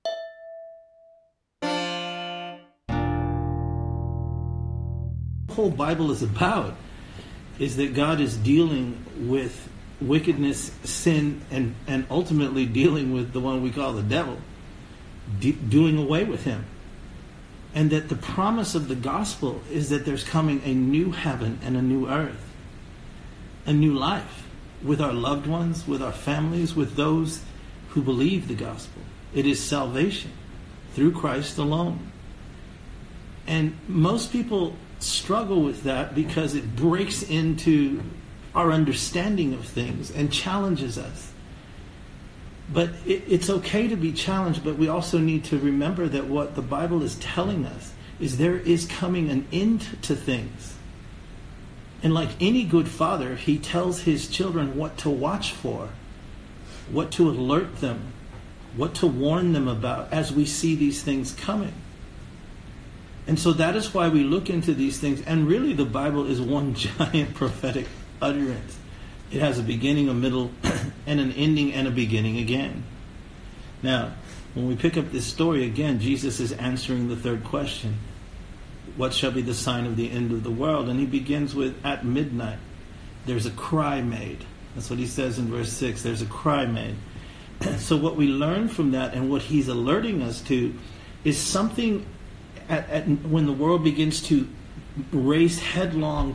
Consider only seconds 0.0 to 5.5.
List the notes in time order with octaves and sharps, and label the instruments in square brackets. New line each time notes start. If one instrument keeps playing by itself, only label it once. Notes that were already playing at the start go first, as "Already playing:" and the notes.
[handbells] E5
[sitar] F3 D4
[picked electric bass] E1 [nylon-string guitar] A#2 A#3 D4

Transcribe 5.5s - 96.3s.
whole Bible is about is that God is dealing with wickedness, sin, and, and ultimately dealing with the one we call the devil, de- doing away with him. And that the promise of the gospel is that there's coming a new heaven and a new earth, a new life with our loved ones, with our families, with those who believe the gospel. It is salvation through Christ alone. And most people struggle with that because it breaks into our understanding of things and challenges us. But it, it's okay to be challenged, but we also need to remember that what the Bible is telling us is there is coming an end to things. And like any good father, he tells his children what to watch for, what to alert them, what to warn them about as we see these things coming. And so that is why we look into these things. And really, the Bible is one giant prophetic utterance. It has a beginning, a middle, and an ending, and a beginning again. Now, when we pick up this story again, Jesus is answering the third question What shall be the sign of the end of the world? And he begins with, At midnight, there's a cry made. That's what he says in verse 6. There's a cry made. so what we learn from that and what he's alerting us to is something at, at, when the world begins to race headlong